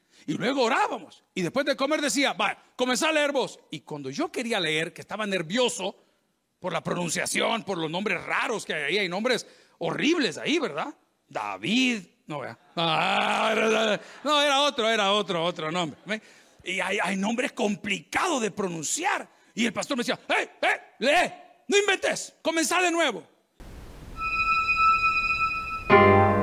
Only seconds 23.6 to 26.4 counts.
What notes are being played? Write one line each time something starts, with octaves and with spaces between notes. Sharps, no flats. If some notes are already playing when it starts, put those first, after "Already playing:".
E6 D#7
G2 G#3 F4 G4